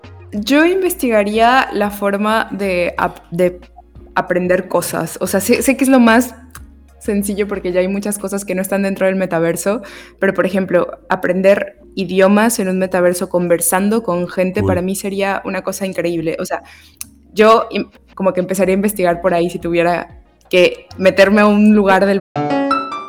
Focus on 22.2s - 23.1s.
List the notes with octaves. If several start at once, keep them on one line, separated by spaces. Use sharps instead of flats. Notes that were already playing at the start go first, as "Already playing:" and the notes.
D3
C#4
E6
D6